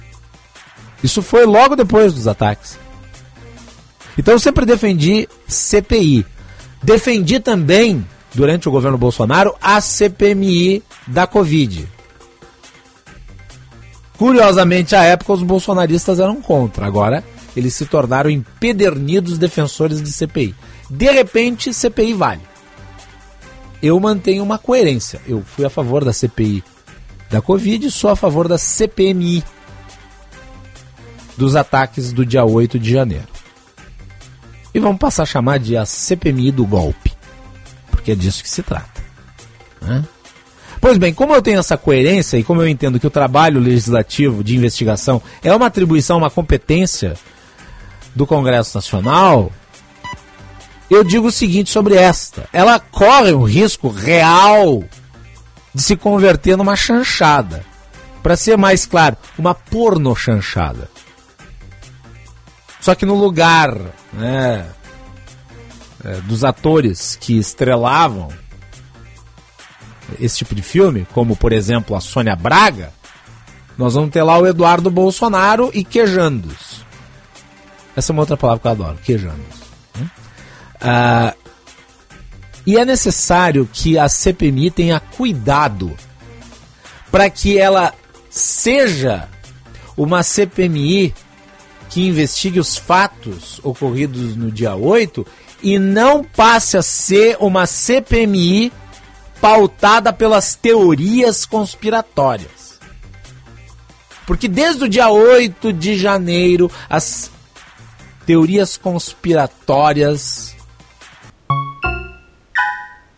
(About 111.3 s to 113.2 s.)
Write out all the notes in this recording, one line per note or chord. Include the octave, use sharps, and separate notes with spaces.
C#3 C#6
B1 F4 F#4 F6 E7
G#5 B5 F#6 G6 A6 A#6